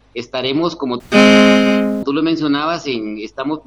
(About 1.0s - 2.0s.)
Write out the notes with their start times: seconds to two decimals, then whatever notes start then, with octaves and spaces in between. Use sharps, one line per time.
1.12 G#3 C4